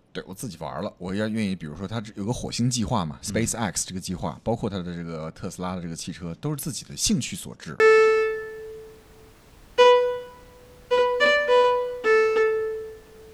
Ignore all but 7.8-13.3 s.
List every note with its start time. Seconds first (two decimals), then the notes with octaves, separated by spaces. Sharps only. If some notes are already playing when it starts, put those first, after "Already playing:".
Already playing: A4
9.78 B4
10.91 B4
11.20 D5
11.48 B4
12.04 A4